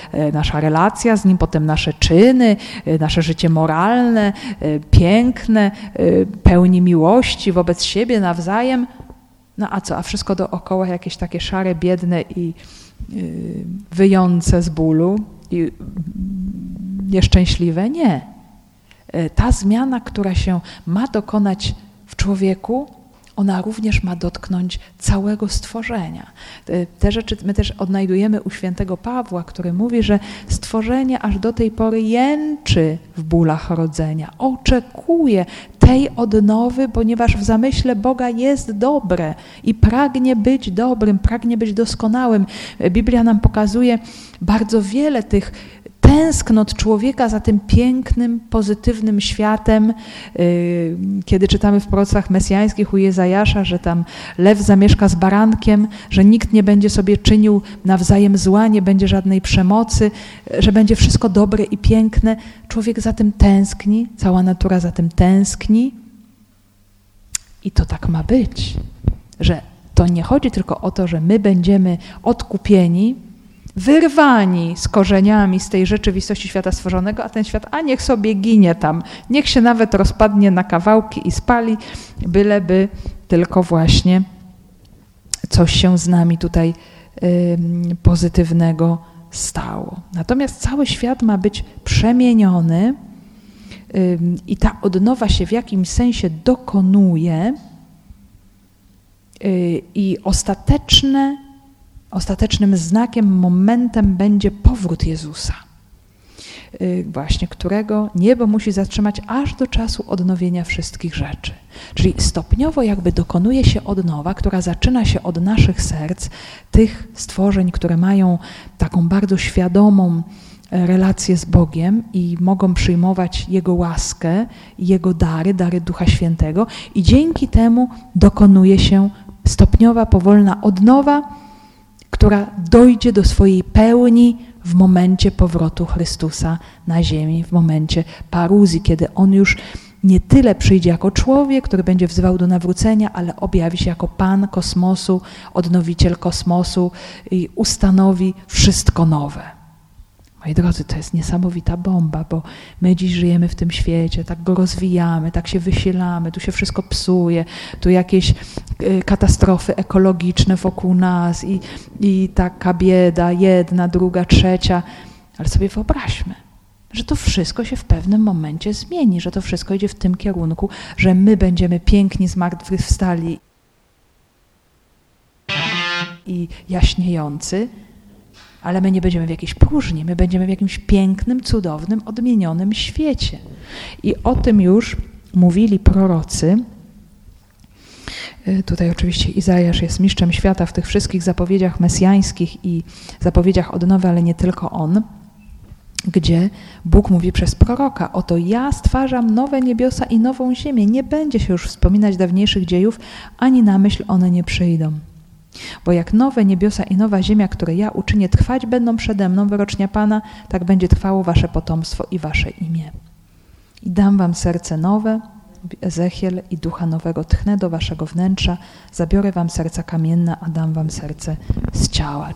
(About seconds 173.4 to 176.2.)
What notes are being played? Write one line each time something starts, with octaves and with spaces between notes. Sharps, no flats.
G3
D3
E3
A3
F3